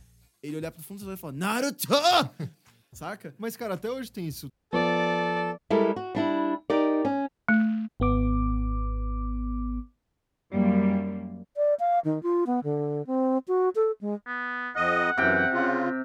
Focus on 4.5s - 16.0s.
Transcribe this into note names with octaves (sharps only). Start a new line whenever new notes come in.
F3 B3 A4 D5
G3 G#3 E4 A4 A#4
F#4
G3 D4 E4
D#4 G4 A#4 D5
C#4
A3
G#1 B3 D6
F#2 G3 A#3
D5
F5
D#3
F4
B3
D3
C4
F#4
A4
G#3
B3
F2 D#5 F#5
F#2 C3 E3 G5
C#3 F4